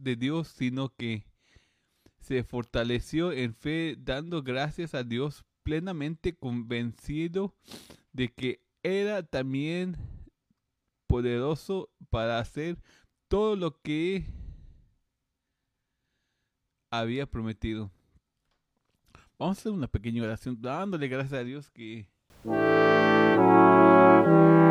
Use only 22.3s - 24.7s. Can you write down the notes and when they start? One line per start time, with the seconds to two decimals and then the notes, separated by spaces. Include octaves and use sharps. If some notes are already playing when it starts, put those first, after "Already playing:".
22.46 A2 E3 A3 D4 G4
23.34 A2 F#3 C#4 E4
24.22 E3 G3 C#4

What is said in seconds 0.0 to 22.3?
de Dios, sino que se fortaleció en fe dando gracias a Dios plenamente convencido de que era también poderoso para hacer todo lo que había prometido. Vamos a hacer una pequeña oración dándole gracias a Dios que